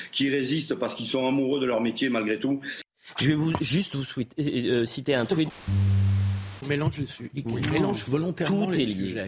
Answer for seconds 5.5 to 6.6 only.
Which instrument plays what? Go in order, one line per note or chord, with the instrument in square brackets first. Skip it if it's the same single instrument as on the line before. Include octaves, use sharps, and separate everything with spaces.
[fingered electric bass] G2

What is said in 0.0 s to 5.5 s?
qui résistent parce qu'ils sont amoureux de leur métier malgré tout. Je vais vous, juste vous euh, citer un tweet.